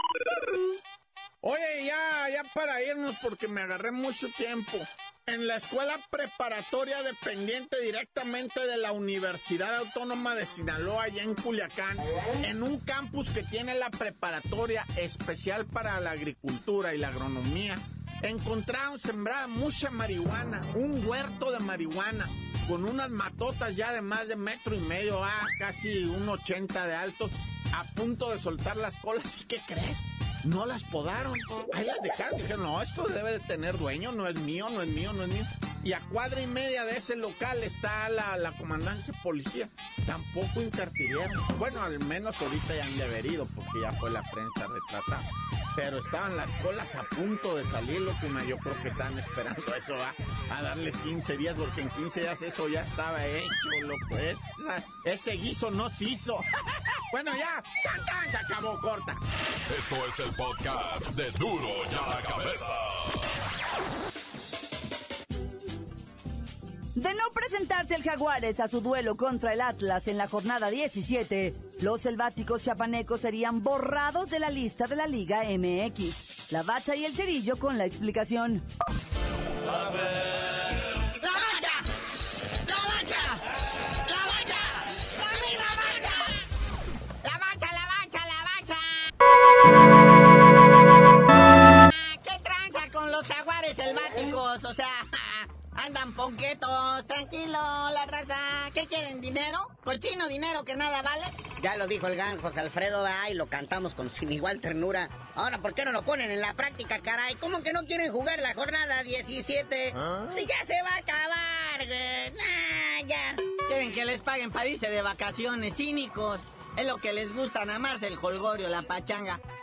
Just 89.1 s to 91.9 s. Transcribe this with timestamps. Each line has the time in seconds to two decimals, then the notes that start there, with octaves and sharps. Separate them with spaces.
89.20 B4 C#5
89.64 D3 F3 A3
91.29 F2 C#4 E5 A5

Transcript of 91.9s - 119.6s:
¿Qué tranza con los jaguares selváticos? O sea, andan ponquetos, tranquilo, la raza. ¿Qué quieren? ¿Dinero? ¿Cochino dinero que nada vale? Ya lo dijo el gran José Alfredo, ¿verdad? y lo cantamos con sin igual ternura. Ahora, ¿por qué no lo ponen en la práctica, caray? ¿Cómo que no quieren jugar la jornada 17? Si ya se va a acabar, güey. Ah, ya. Quieren que les paguen para irse de vacaciones, cínicos. Es lo que les gusta, nada más el jolgorio, la pachanga.